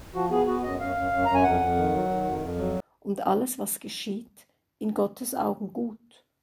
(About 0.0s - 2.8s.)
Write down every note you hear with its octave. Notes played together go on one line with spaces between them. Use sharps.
F3 F#4
B3 G#4
B3 F#4
F#2 D#5
F#2 F5
F#2
F#2
F#2 A#5
G#5
F2 F#5
F2
D#3
F#3
D#3
F2
F2
F#3